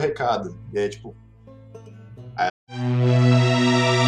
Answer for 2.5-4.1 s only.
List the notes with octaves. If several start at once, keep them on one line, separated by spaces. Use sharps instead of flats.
B2 G5
E5
A#5
D6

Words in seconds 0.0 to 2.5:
recado, e aí, tipo, aí